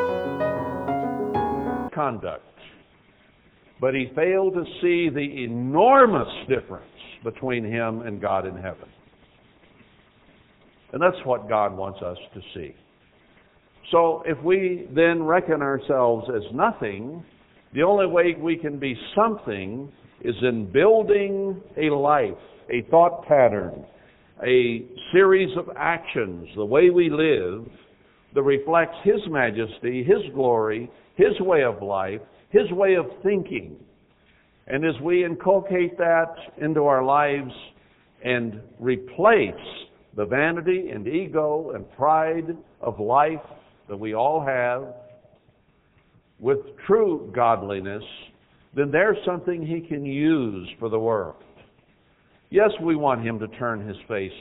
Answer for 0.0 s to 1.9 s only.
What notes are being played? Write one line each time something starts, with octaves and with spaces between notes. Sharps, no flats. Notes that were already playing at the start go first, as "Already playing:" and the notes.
Already playing: F2 B4
F#3
C#3
F1 D#5
F2
F#3
C#3 F5
B3
G#3
D#2 G#5
C#3
B3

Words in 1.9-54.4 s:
conduct but he failed to see the enormous difference between him and God in heaven. And that's what God wants us to see. So if we then reckon ourselves as nothing, the only way we can be something is in building a life, a thought pattern, a series of actions, the way we live that reflects His majesty, His glory, His way of life, his way of thinking. And as we inculcate that into our lives and replace the vanity and ego and pride of life that we all have with true godliness, then there's something he can use for the world. Yes, we want him to turn his face